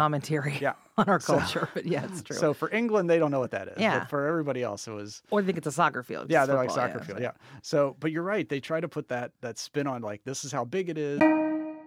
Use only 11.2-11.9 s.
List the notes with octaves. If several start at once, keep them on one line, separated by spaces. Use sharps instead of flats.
D#4